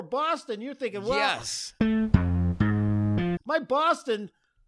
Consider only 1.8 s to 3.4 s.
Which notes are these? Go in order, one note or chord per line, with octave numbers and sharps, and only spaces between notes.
A3
F2
G#2
F3